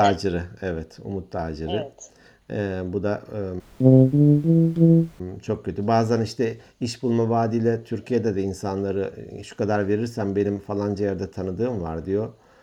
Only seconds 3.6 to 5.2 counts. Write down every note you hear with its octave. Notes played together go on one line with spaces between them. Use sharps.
C3
D3
E3
E3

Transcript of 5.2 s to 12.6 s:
çok kötü. Bazen işte iş bulma vaadiyle Türkiye'de de insanları e, şu kadar verirsen benim falanca yerde tanıdığım var diyor.